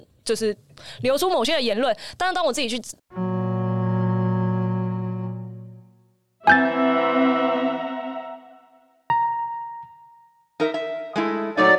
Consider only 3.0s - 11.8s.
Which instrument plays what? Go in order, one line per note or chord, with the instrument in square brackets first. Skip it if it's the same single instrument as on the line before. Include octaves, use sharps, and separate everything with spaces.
[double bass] A#2 F#3
[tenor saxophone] E3 [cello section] C4 [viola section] E5 F#5 A#5 [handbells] G#5 G6 A6
[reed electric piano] A#5
[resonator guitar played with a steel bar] D#4 A#4 E5
E5
G#3 A3 E4
[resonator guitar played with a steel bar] A#2 A3 D#4 [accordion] F#3 D5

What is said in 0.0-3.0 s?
就是流出某些的言论？但是当我自己去。